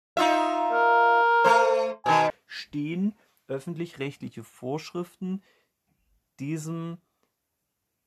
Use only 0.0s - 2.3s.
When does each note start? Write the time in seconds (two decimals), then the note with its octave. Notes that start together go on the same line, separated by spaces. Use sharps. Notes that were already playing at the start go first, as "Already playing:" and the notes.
0.17 D#4 F4 E5
0.73 A#4
1.44 A3 C5
2.06 B2 D#3 G#5